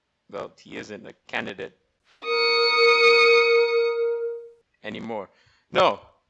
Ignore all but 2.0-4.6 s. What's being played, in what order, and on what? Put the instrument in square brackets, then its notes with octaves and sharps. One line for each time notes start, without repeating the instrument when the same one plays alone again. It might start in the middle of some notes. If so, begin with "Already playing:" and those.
[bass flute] A#4 [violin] D#6 C#7